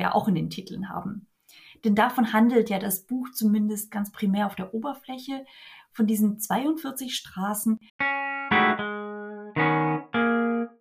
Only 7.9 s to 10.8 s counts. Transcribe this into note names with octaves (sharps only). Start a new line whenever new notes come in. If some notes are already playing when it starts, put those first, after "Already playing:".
C#4
G#3 A3 D#4 E4 F#4 G4
G#3
D#3 B3 C#4
A#3 G#4